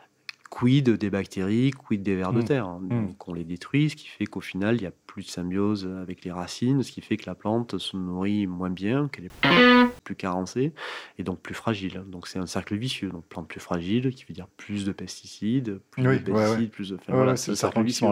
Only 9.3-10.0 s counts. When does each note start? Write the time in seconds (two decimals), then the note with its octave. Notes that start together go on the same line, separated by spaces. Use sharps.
9.44 C#3
9.50 F3
9.57 B3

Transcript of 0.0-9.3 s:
quid des bactéries, quid des vers de Mm. terre hein. Donc on les détruit, ce qui fait qu'au final il n'y a plus de symbiose avec les racines, ce qui fait que la plante se nourrit moins bien, qu'elle est